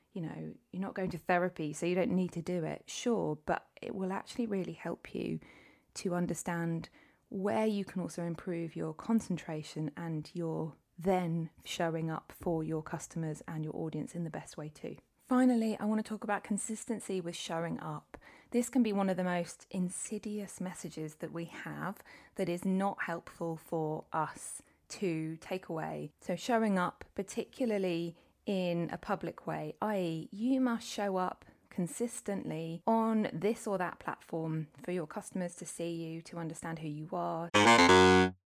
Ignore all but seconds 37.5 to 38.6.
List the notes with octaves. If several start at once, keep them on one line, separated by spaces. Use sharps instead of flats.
G#2
A#2
F2
F#2